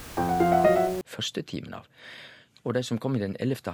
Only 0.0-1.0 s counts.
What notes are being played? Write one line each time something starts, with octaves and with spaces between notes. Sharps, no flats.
F2 G5
F#5
F3 F5
E5 F#5
F#3 D#5 F5
E5 F#5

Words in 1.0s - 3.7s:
første timen av. Og de som kom i den ellevte,